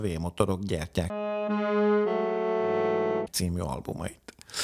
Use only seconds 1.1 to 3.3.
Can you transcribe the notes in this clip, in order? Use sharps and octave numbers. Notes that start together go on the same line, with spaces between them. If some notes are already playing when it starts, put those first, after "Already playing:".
Already playing: G#3
G#3
F#3 A3
G#2 E3